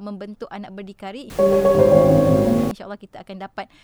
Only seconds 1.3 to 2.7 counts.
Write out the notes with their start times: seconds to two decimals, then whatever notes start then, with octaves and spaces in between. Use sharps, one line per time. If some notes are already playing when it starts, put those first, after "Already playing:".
1.39 G3 C#5
1.52 C#5
1.56 G3
1.65 C#5
1.74 G#1 C5
1.91 G#1 C#5
2.10 G#1
2.27 G#1
2.45 A#3